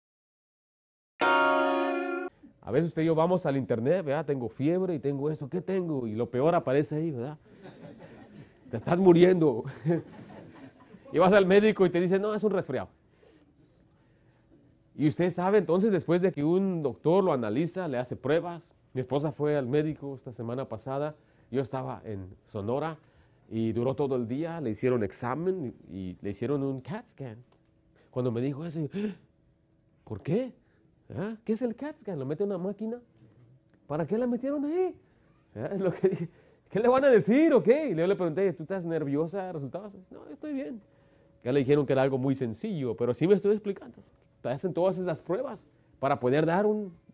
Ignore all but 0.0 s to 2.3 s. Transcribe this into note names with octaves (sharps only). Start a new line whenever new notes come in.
C#4 D#4 F4 F#4 F5